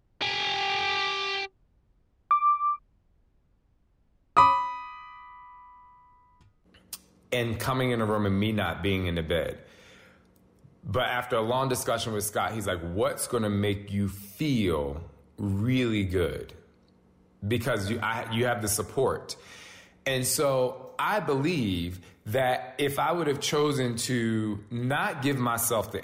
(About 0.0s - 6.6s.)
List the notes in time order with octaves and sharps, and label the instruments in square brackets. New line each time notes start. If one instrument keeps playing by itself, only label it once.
[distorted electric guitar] G4 G#5
[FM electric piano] D6
[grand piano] B5 D6 D#6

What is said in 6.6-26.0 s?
and coming in a room and me not being in the bed. But after a long discussion with Scott, he's like, what's going to make you feel really good? Because you, I, you have the support. And so I believe that if I would have chosen to not give myself the